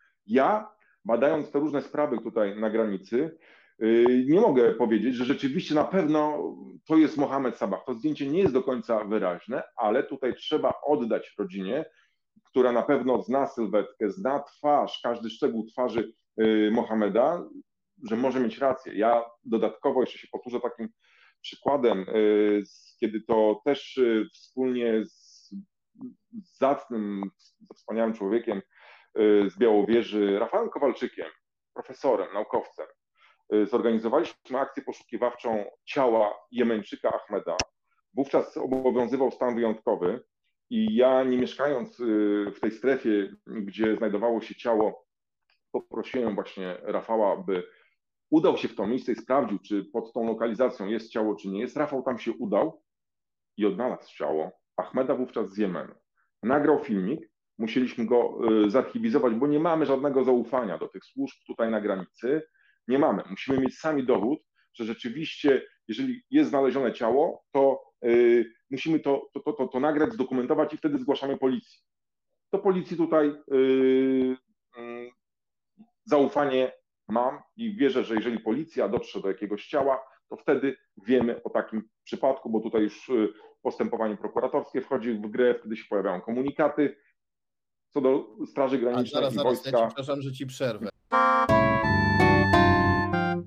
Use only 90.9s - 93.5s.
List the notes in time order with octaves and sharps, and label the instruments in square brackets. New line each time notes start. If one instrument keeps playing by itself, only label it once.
[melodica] A#3 C4 A#4
[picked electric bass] C2 A2 C#3 [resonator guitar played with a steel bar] E4 [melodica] C#5
[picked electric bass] D2 [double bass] G2 [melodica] A5
[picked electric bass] C#2 E3 [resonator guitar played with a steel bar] D4 F#4
[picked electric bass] F1 F#2 [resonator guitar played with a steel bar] D#4 F4
[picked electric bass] F3 [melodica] F5 G5